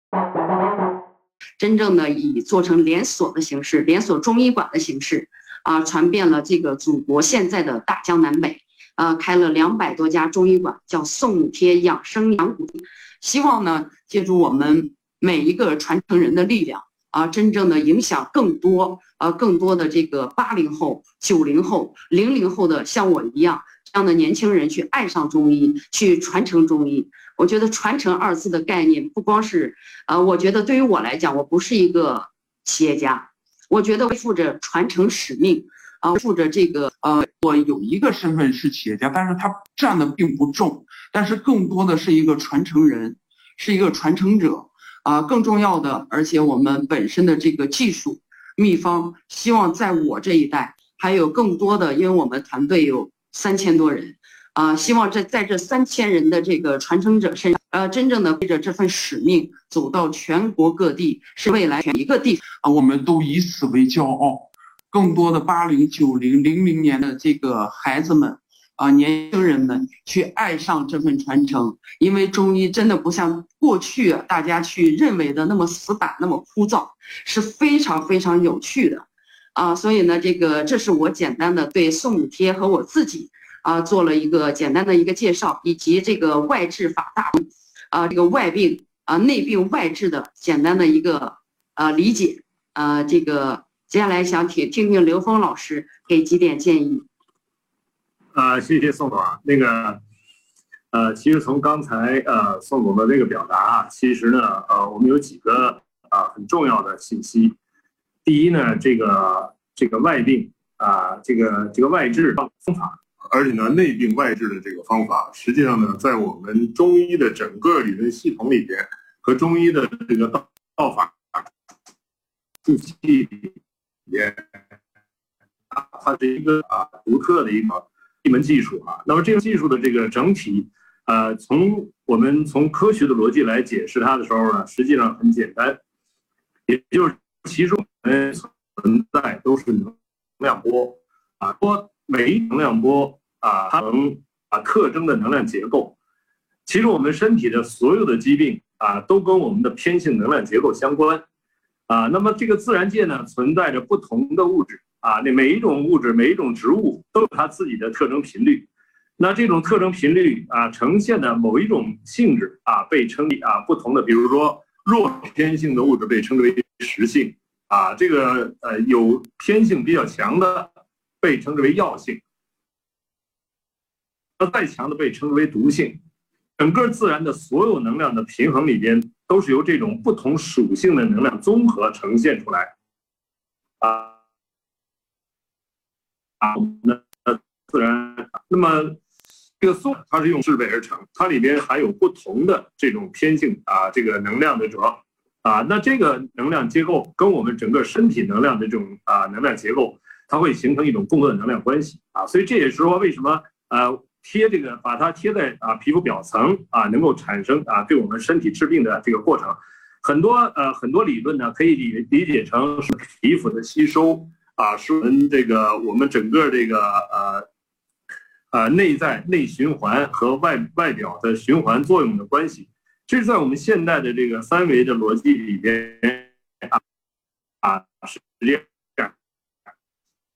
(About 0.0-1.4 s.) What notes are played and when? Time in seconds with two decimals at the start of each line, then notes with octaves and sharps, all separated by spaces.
0.13 F#3
0.35 E3
0.48 F#3
0.59 F#3
0.63 G#3
0.78 F#3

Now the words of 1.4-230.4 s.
真正的以做成连锁的形式，连锁中医馆的形式，啊，传遍了这个祖国现在的大江南北，呃，开了两百多家中医馆，叫宋贴养生养骨，希望呢，借助我们每一个传承人的力量。啊，真正的影响更多，啊，更多的这个八零后、九零后、零零后的像我一样这样的年轻人去爱上中医，去传承中医。我觉得“传承”二字的概念不光是，呃，我觉得对于我来讲，我不是一个企业家，我觉得负着传承使命，啊，负着这个，呃，我有一个身份是企业家，但是他占的并不重，但是更多的是一个传承人，是一个传承者。啊，更重要的，而且我们本身的这个技术秘方，希望在我这一代还有更多的，因为我们团队有三千多人，啊，希望在在这三千人的这个传承者身上，呃，真正的背着这份使命走到全国各地，是未来每一个地方啊，我们都以此为骄傲。更多的八零、九零、零零年的这个孩子们。啊，年轻人们去爱上这份传承，因为中医真的不像过去大家去认为的那么死板、那么枯燥，是非常非常有趣的。啊，所以呢，这个这是我简单的对宋母贴和我自己啊做了一个简单的一个介绍，以及这个外治法大啊这个外病啊内病外治的简单的一个呃理解。呃，这个接下来想听听听刘峰老师给几点建议。啊，谢谢宋总啊。那个，呃，其实从刚才呃宋总的这个表达啊，其实呢，呃，我们有几个啊很重要的信息。第一呢，这个这个外病啊，这个这个外治方法，而且呢，内病外治的这个方法，实际上呢，在我们中医的整个理论系统里边，和中医的这个道道法体系里边，它是一个啊独特的一个。一门技术啊，那么这个技术的这个整体，呃，从我们从科学的逻辑来解释它的时候呢，实际上很简单，也就是其中存在都是能量波啊，波每一能量波啊，它能啊特征的能量结构，其实我们身体的所有的疾病啊，都跟我们的偏性能量结构相关。啊，那么这个自然界呢，存在着不同的物质啊，那每一种物质、每一种植物都有它自己的特征频率。那这种特征频率啊，呈现的某一种性质啊，被称啊不同的，比如说弱偏性的物质被称之为实性啊，这个呃有偏性比较强的被称之为药性，那再强的被称之为毒性。整个自然的所有能量的平衡里边，都是由这种不同属性的能量综合呈现出来啊啊，那自然那么。这个松它是用制备而成，它里边含有不同的这种偏性啊，这个能量的折啊，那这个能量结构跟我们整个身体能量的这种啊能量结构，它会形成一种共振能量关系啊，所以这也是说为什么呃贴这个把它贴在啊皮肤表层啊，能够产生啊对我们身体治病的这个过程，很多呃很多理论呢可以理理解成是皮肤的吸收啊，是我们这个我们整个这个呃。啊，内在内循环和外外表的循环作用的关系，这是在我们现代的这个三维的逻辑里边啊啊，实际上，